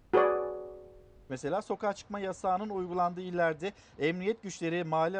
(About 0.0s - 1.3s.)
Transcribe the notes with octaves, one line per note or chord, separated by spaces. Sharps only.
F#4 G#4 B4 C#5 D5